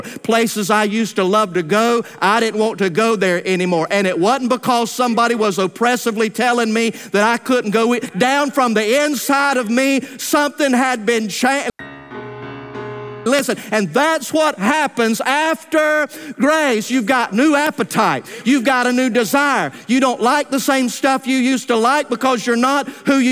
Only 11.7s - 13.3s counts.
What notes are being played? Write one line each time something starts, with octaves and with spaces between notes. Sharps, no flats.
C#2 A#6
B2 G#3
C#2
B2 G#3